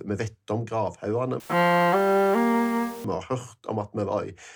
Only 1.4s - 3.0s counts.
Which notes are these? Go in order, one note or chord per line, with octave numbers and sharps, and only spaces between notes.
F3
G3
A#3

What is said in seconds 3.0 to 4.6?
Vi har hørt om at vi var i